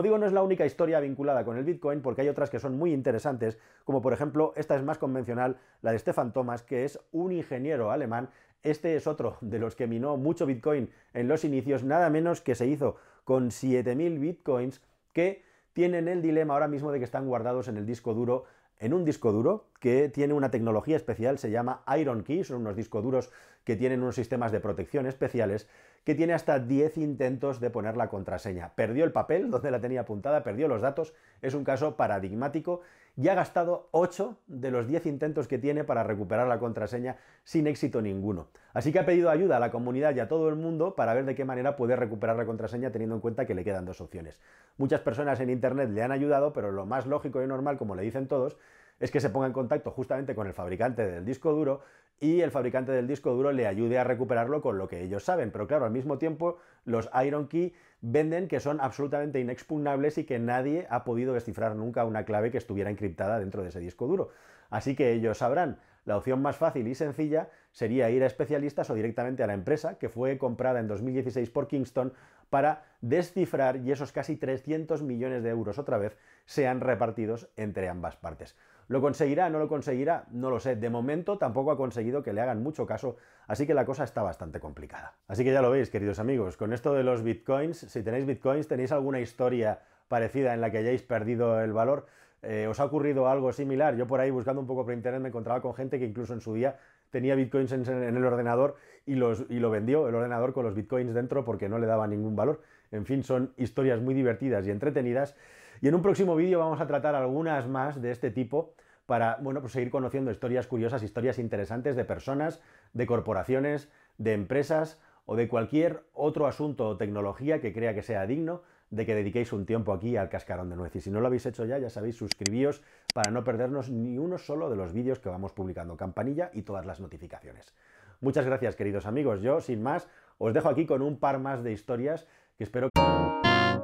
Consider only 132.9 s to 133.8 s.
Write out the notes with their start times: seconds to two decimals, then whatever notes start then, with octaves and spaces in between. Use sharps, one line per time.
132.96 E2 D3 F3 C#4 D#4 A#4
133.44 G2 B2 F4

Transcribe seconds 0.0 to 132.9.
digo, no es la única historia vinculada con el Bitcoin porque hay otras que son muy interesantes, como por ejemplo, esta es más convencional, la de Stefan Thomas, que es un ingeniero alemán este es otro de los que minó mucho Bitcoin en los inicios, nada menos que se hizo con 7.000 Bitcoins que tienen el dilema ahora mismo de que están guardados en el disco duro en un disco duro que tiene una tecnología especial, se llama Iron Key, son unos discos duros que tienen unos sistemas de protección especiales, que tiene hasta 10 intentos de poner la contraseña. Perdió el papel donde la tenía apuntada, perdió los datos, es un caso paradigmático y ha gastado 8 de los 10 intentos que tiene para recuperar la contraseña sin éxito ninguno. Así que ha pedido ayuda a la comunidad y a todo el mundo para ver de qué manera puede recuperar la contraseña teniendo en cuenta que le quedan dos opciones. Muchas personas en Internet le han ayudado, pero lo más lógico y normal, como le dicen todos, es que se ponga en contacto justamente con el fabricante del disco duro y el fabricante del disco duro le ayude a recuperarlo con lo que ellos saben. Pero claro, al mismo tiempo los Iron Key venden que son absolutamente inexpugnables y que nadie ha podido descifrar nunca una clave que estuviera encriptada dentro de ese disco duro. Así que ellos sabrán. La opción más fácil y sencilla sería ir a especialistas o directamente a la empresa que fue comprada en 2016 por Kingston para descifrar y esos casi 300 millones de euros otra vez sean repartidos entre ambas partes. ¿Lo conseguirá? ¿No lo conseguirá? No lo sé. De momento tampoco ha conseguido que le hagan mucho caso, así que la cosa está bastante complicada. Así que ya lo veis, queridos amigos, con esto de los bitcoins, si tenéis bitcoins, tenéis alguna historia parecida en la que hayáis perdido el valor, eh, ¿os ha ocurrido algo similar? Yo por ahí buscando un poco por internet me encontraba con gente que incluso en su día tenía bitcoins en, el ordenador y, los, y lo vendió el ordenador con los bitcoins dentro porque no le daba ningún valor. En fin, son historias muy divertidas y entretenidas. Y en un próximo vídeo vamos a tratar algunas más de este tipo para bueno, pues seguir conociendo historias curiosas, historias interesantes de personas, de corporaciones, de empresas o de cualquier otro asunto o tecnología que crea que sea digno de que dediquéis un tiempo aquí al cascarón de nuez. Y si no lo habéis hecho ya, ya sabéis, suscribíos para no perdernos ni uno solo de los vídeos que vamos publicando, campanilla y todas las notificaciones. Muchas gracias, queridos amigos. Yo, sin más, os dejo aquí con un par más de historias que espero